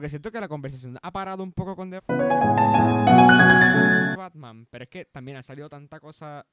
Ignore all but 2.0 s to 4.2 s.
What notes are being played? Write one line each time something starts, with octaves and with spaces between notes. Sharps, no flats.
C#3 E3 B3 B4
C#5
G#5
A2 G#3 B3 G#5
A5
A2 G#3 B3 G#5
B2 F#3 B3 F#5
G#5
F#6
B2 F#3 B3 G#6
G#6
A6
C#3 F#3 A3